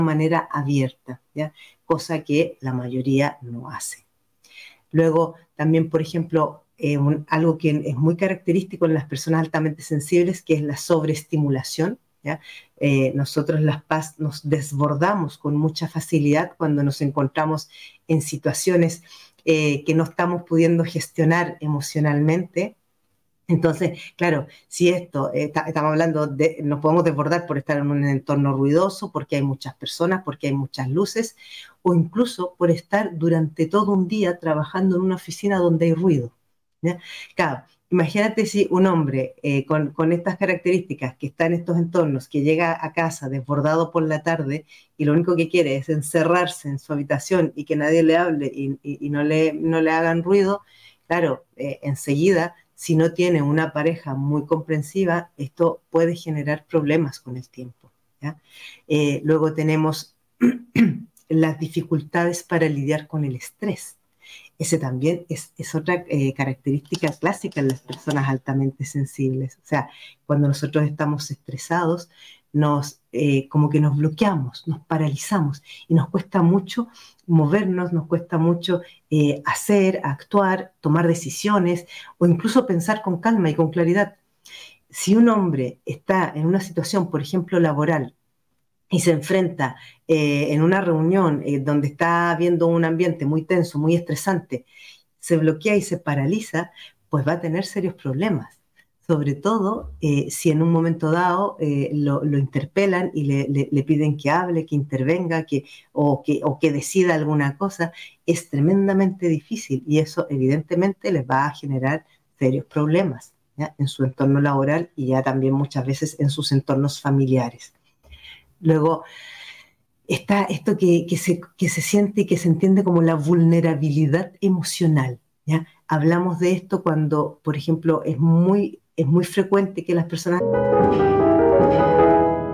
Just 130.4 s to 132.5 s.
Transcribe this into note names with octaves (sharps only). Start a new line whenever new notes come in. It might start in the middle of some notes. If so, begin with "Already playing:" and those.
Already playing: B2 G#3 A#4 C#5
G#4 B4
G#4
G2 D#3 G3 G4
G4
E4 G#4
G4 A#4
C#5
E2 D#3 G3 G#4 B4
G#4 B4
E4 G#4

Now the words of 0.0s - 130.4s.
manera abierta, ¿ya? cosa que la mayoría no hace. Luego, también, por ejemplo, eh, algo que es muy característico en las personas altamente sensibles, que es la sobreestimulación. Eh, nosotros las paz nos desbordamos con mucha facilidad cuando nos encontramos en situaciones eh, que no estamos pudiendo gestionar emocionalmente entonces, claro, si esto, estamos hablando de, nos podemos desbordar por estar en un entorno ruidoso, porque hay muchas personas, porque hay muchas luces, o incluso por estar durante todo un día trabajando en una oficina donde hay ruido. Claro, imagínate si un hombre eh, con, estas características que está en estos entornos, que llega a casa desbordado por la tarde y lo único que quiere es encerrarse en su habitación y que nadie le hable y, no, le, no le hagan ruido, claro, eh, enseguida si no tiene una pareja muy comprensiva, esto puede generar problemas con el tiempo. Eh, luego tenemos las dificultades para lidiar con el estrés. Ese también es, otra eh, característica clásica en las personas altamente sensibles. O sea, cuando nosotros estamos estresados, nos, eh, como que nos bloqueamos, nos paralizamos y nos cuesta mucho movernos, nos cuesta mucho eh, hacer, actuar, tomar decisiones o incluso pensar con calma y con claridad. Si un hombre está en una situación, por ejemplo, laboral, y se enfrenta eh, en una reunión donde está viendo un ambiente muy tenso, muy estresante, se bloquea y se paraliza, pues va a tener serios problemas sobre todo eh, si en un momento dado eh, lo, interpelan y le, piden que hable, que intervenga que, o, que, o que decida alguna cosa, es tremendamente difícil y eso evidentemente les va a generar serios problemas en su entorno laboral y ya también muchas veces en sus entornos familiares. Luego, está esto que, se, que se siente y que se entiende como la vulnerabilidad emocional. ¿ya? Hablamos de esto cuando, por ejemplo, es muy es muy frecuente que las personas